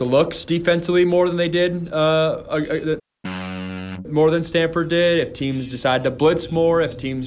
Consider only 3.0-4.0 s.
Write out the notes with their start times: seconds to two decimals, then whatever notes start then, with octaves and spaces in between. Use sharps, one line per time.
3.25 F#2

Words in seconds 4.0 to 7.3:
more than Stanford did. If teams decide to blitz more, if teams